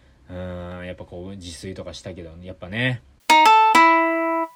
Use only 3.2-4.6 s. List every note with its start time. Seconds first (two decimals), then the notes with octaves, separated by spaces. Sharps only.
3.30 D#4
3.45 A4
3.75 E4